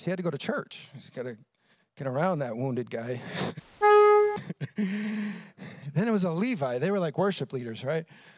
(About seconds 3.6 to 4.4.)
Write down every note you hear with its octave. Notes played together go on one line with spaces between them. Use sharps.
G#4